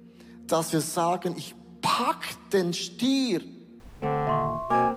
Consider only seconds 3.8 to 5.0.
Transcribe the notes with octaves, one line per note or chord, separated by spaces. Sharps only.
D3 A3 C4
D#2 A#2 E5 C6 C#6
B2 A#3 C4 G#5 D6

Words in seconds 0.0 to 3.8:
dass wir sagen, ich pack den Stier